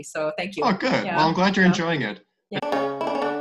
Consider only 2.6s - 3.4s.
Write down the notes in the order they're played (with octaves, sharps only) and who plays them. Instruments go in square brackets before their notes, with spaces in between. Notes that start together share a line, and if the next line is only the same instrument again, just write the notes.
[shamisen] D4
C#3 C#4
E4
D4
C#4
D3 D4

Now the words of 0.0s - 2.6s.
So thank you. oh, good. Yeah. Well, I'm glad you're Yeah. enjoying it. Yeah.